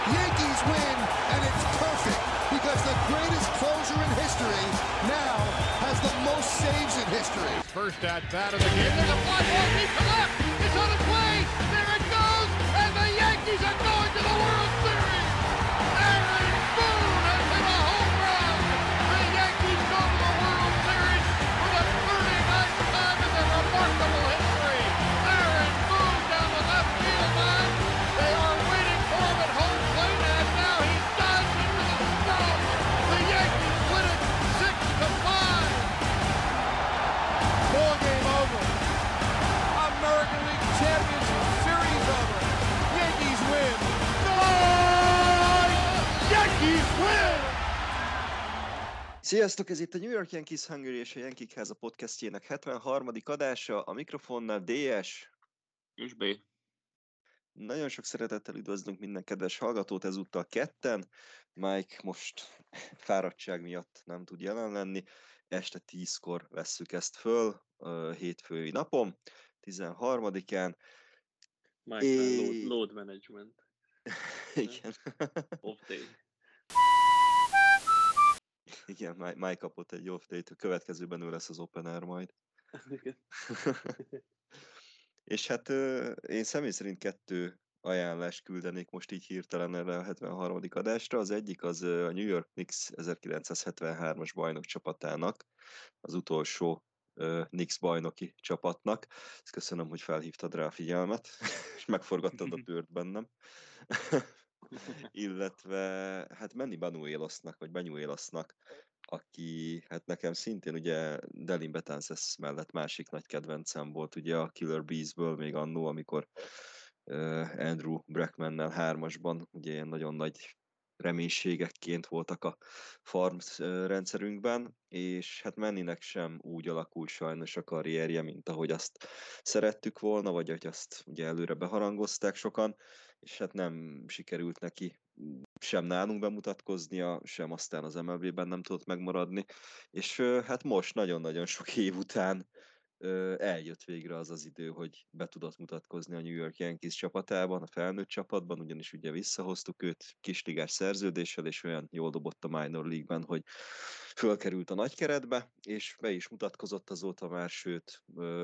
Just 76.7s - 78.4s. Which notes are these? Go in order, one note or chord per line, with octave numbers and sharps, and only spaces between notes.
B5
G5
E6
D6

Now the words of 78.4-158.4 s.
Igen, Mike Mike kapott egy off day a következőben ő lesz az opener majd. És hát én személy szerint kettő ajánlást küldenék most így hirtelen erre a 73. adásra. Az egyik az a New York Knicks 1973-as bajnok csapatának, az utolsó Knicks bajnoki csapatnak. Ezt köszönöm, hogy felhívtad rá a figyelmet, és megforgattad a bőrt bennem. Illetve hát Manny Banuelosnak, vagy Banuelosnak, aki hát nekem szintén ugye Delin Betances mellett másik nagy kedvencem volt ugye a Killer Bees-ből még annó, amikor Andrew Brackmannel hármasban ugye ilyen nagyon nagy reménységekként voltak a farm rendszerünkben, és hát Menninek sem úgy alakult sajnos a karrierje, mint ahogy azt szerettük volna, vagy hogy azt ugye előre beharangozták sokan, és hát nem sikerült neki sem nálunk bemutatkoznia, sem aztán az MLB-ben nem tudott megmaradni, és hát most nagyon-nagyon sok év után eljött végre az az idő, hogy be tudott mutatkozni a New York Yankees csapatában, a felnőtt csapatban, ugyanis ugye visszahoztuk őt kisligás szerződéssel, és olyan jól dobott a minor league-ben, hogy fölkerült a nagykeretbe, és be is mutatkozott azóta már, sőt,